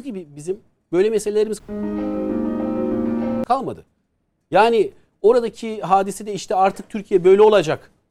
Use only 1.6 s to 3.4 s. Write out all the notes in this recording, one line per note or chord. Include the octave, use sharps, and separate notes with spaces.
G#3
D#4
C4
F#3
A#2
D#4
C4
F#3
A#2
A#2
C4